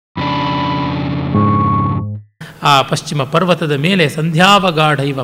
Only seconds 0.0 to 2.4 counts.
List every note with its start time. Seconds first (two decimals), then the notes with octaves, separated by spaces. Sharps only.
0.17 F2 C#3 D4 B5
1.35 G#2 C#6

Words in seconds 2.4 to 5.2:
ಆ ಪಶ್ಚಿಮ ಪರ್ವತದ ಮೇಲೆ ಸಂಧ್ಯಾವಗಾಢ ಇವ